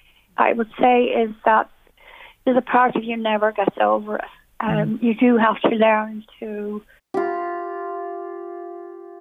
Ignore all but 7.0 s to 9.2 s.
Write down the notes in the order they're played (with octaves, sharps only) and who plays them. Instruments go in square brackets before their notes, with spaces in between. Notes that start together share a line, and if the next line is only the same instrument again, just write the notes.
[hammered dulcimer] F4 G4